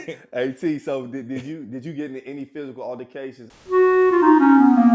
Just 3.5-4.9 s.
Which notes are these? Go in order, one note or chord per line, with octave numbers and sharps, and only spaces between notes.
F#4
F4
D#4
C#4
B3
A#3